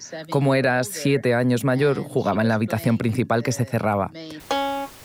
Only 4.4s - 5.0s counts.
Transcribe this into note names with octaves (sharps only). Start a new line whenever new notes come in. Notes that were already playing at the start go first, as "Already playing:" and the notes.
C#4